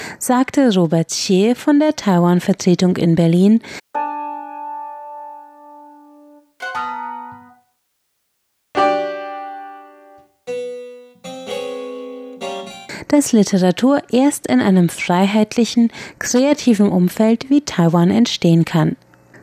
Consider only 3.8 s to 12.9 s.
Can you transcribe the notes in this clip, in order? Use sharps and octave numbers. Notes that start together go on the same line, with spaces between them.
D4 D5 G#5
C5 F#5
B3 B4 A5 A#5 D#6 F6
D4 F#4 G4 D5
B3
C4 D#5
G#3 B3 C4 G#4 C#5
G3 A#3 C#4 F4
F4 G5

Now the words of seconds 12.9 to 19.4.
dass Literatur erst in einem freiheitlichen, kreativen Umfeld wie Taiwan entstehen kann.